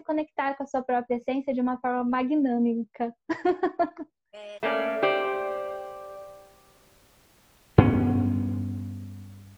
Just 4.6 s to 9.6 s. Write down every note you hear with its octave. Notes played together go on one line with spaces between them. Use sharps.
A3 A#3 C#4 D5
G4 C5 D5
G2 B3 C#4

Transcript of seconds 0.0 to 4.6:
conectar com a sua própria essência de uma forma magnâmica. É,